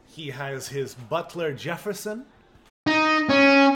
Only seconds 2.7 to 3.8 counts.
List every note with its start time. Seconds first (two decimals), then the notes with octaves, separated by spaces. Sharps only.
2.87 D#4
3.29 C#4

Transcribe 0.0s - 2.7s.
He has his butler Jefferson,